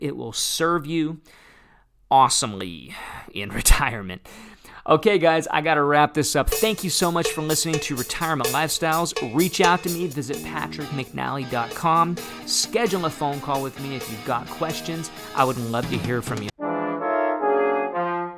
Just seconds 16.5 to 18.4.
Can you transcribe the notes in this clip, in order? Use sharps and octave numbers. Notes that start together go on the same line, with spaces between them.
E3 F3 G#3 D4
D#4 F4 A4 A#4 C#5 E5
F#3 A#3 C#4 D4 G#4
F3